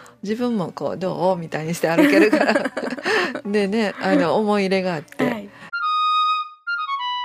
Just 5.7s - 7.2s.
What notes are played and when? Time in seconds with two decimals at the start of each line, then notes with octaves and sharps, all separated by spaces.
5.73 F6
5.81 D#6
6.67 F6
6.77 D#6
6.87 C#6
6.99 B5